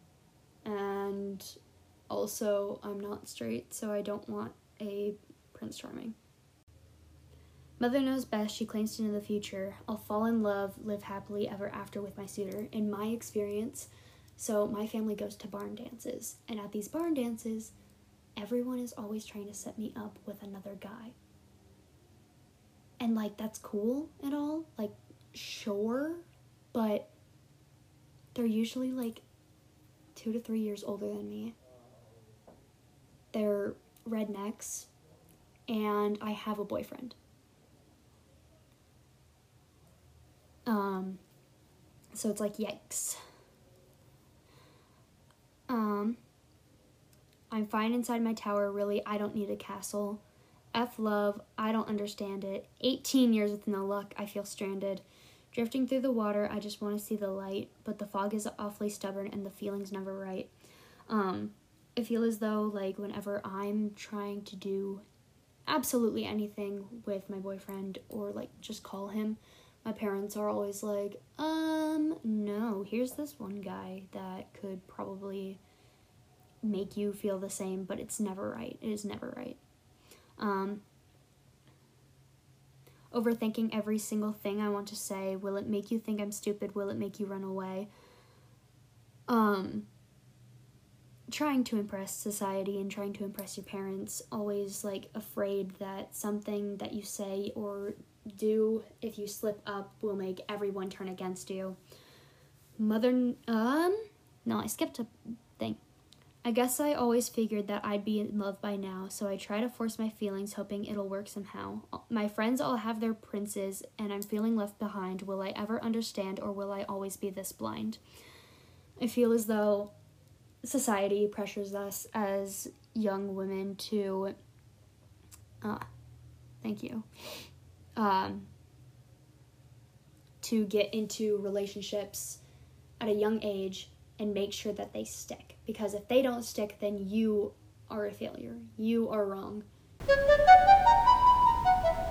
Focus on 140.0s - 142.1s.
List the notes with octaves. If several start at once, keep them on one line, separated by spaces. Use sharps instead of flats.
C#5
D5
F#5
G5
A#5
B5
B5
A#5
F#5
E5